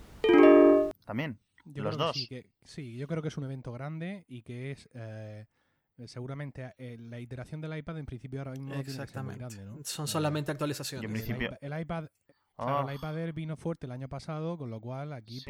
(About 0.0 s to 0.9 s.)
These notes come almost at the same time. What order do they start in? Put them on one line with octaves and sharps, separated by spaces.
A4 F4 D4 G4 D#5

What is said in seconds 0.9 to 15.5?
¿También? Yo ¿Los dos? que sí, que- sí, yo creo que es un evento grande y que es eh, seguramente eh, la iteración del iPad en principio ahora mismo no tiene que ser muy Exactamente. grande, ¿no? Son Eh, solamente actualizaciones. en el principio- iPad- el iPad Claro, Oh, el iPad Air vino fuerte el año pasado, con lo cual aquí Sí.